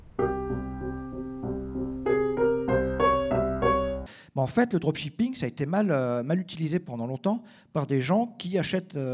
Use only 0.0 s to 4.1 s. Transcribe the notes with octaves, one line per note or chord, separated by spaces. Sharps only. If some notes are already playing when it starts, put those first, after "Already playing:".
C2 G4
C2
C3
C3
C2
C3
C3 G#4
C3 A#4
C2 C5
C3 C#5
C2 E5
C2 C#5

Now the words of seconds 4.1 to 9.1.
Mais en fait, le dropshipping, ça a été mal, mal utilisé pendant longtemps par des gens qui achètent